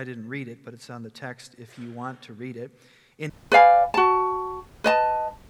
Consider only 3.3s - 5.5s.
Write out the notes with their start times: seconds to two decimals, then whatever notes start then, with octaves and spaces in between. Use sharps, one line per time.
3.52 B4 D5 F5 G#5
3.94 F#4 A5
4.84 B4 D#5 A5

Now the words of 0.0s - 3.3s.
didn't read it, but it's on the text if you want to read it. In